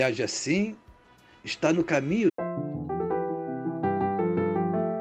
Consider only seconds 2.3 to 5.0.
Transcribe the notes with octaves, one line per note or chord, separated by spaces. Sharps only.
F3 C5 E5
D3
E2
F3 G4
A4
E3 G4 B4
E3
C3
E3
G2 G4
G2 G4
F3 A4
G2 A4
F3 G4
A3